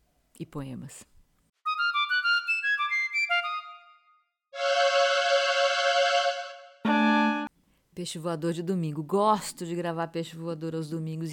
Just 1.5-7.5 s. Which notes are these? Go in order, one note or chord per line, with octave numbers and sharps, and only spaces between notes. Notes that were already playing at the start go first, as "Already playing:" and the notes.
D#6
F6
D6
F#6
F6
E7
G#6
D6
C7
D7
F5
D#6
C#5 F5 E6 F#6 G6
A3 D4 G#5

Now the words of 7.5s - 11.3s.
Peixe voador de domingo. Gosto de gravar peixe voador aos domingos.